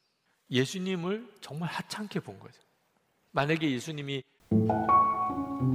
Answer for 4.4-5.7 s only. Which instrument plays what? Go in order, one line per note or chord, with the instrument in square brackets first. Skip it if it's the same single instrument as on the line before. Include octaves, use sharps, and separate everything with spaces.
[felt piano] A2
F#5
C#6
C#4
C3